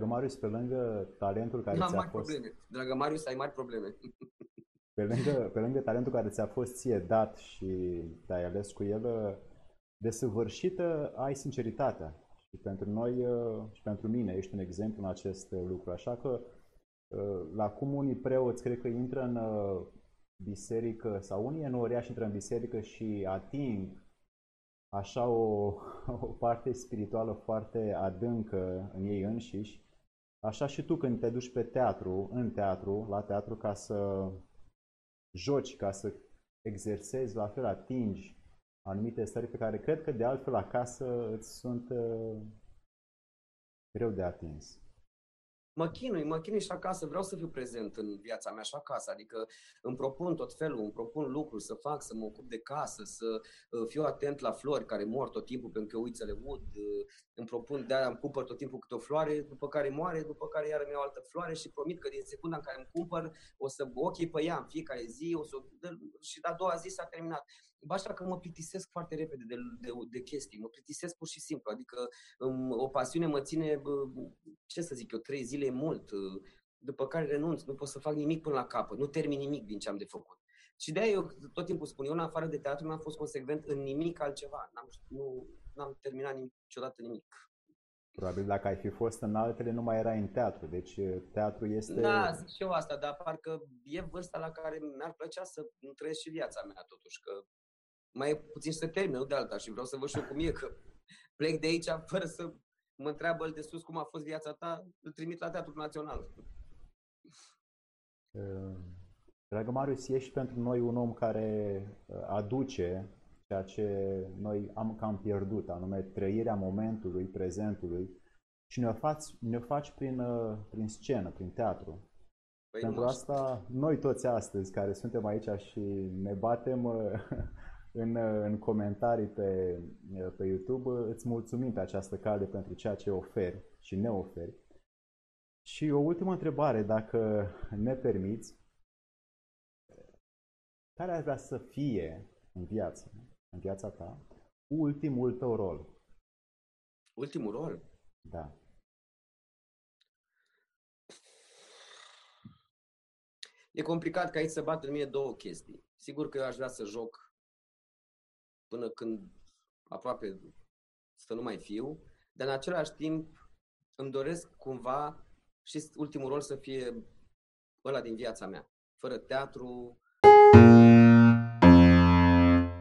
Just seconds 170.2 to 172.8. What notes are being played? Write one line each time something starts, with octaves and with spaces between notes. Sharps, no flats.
G#4
A#2
F2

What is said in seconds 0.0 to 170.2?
Marius, pe lângă talentul care ți-a mari fost... probleme. Dragă Marius, ai mari probleme. Pe lângă, pe lângă talentul care ți-a fost ție dat și te-ai ales cu el, desăvârșită ai sinceritatea. Și pentru noi și pentru mine ești un exemplu în acest lucru. Așa că la cum unii preoți cred că intră în biserică sau unii enoriași intră în biserică și ating așa o, o parte spirituală foarte adâncă în ei înșiși, așa și tu când te duci pe teatru, în teatru, la teatru ca să joci, ca să exersezi, la fel atingi anumite stări pe care cred că de altfel acasă îți sunt uh, greu de atins mă chinui, mă chinui și acasă, vreau să fiu prezent în viața mea și acasă, adică îmi propun tot felul, îmi propun lucruri să fac, să mă ocup de casă, să uh, fiu atent la flori care mor tot timpul pentru că eu uit să le ud, uh, îmi propun, de-aia îmi cumpăr tot timpul câte o floare, după care moare, după care iar îmi iau altă floare și promit că din secunda în care îmi cumpăr o să ochii pe ea în fiecare zi o să, și a doua zi s-a terminat. Așa că mă plictisesc foarte repede de, de, de chestii, mă plictisesc pur și simplu, adică um, o pasiune mă ține, ce să zic eu, trei zile e mult, uh, după care renunț, nu pot să fac nimic până la capăt, nu termin nimic din ce am de făcut. Și de-aia eu tot timpul spun, eu în afară de teatru nu am fost consecvent în nimic altceva. N-am, nu, n-am terminat niciodată nimic. Probabil dacă ai fi fost în altele, nu mai erai în teatru. Deci uh, teatru este... Da, zic și eu asta, dar parcă e vârsta la care mi-ar plăcea să trăiesc și viața mea totuși, că mai e puțin să termin, nu de alta, și vreau să văd și eu cum e, că plec de aici fără să mă întreabă el de sus cum a fost viața ta, îl trimit la Teatrul Național. Dragă Marius, ești pentru noi un om care uh, aduce ceea ce noi am cam pierdut, anume trăirea momentului, prezentului și ne-o faci, ne faci prin, uh, prin scenă, prin teatru. Păi pentru asta, noi toți astăzi care suntem aici și ne batem uh, în, în comentarii pe, pe YouTube. Îți mulțumim pe această cale pentru ceea ce oferi și ne oferi. Și o ultimă întrebare, dacă ne permiți. Care ar vrea să fie în viață, în viața ta, ultimul tău rol? Ultimul rol? Da. E complicat ca aici să bat în mine două chestii. Sigur că eu aș vrea să joc până când aproape să nu mai fiu, dar în același timp îmi doresc cumva și ultimul rol să fie ăla din viața mea. Fără teatru,